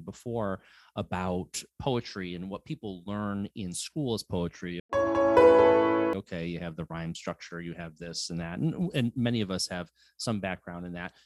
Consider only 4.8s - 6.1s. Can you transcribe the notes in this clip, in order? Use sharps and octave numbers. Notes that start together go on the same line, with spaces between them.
A2 A3 C#4 E4 C#5
C#5
B4
A4